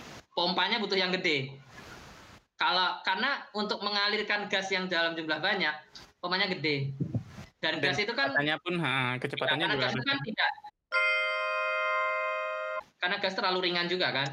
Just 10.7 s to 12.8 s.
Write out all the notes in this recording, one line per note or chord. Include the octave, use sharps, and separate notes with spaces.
C5 D#5 F6 C7 D#7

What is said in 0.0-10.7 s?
pompanya butuh yang gede. Kalau karena untuk mengalirkan gas yang dalam jumlah banyak, pompanya gede. Dan, Dan gas itu kan kecepatannya pun ha, kecepatannya ya, karena gas itu kan tidak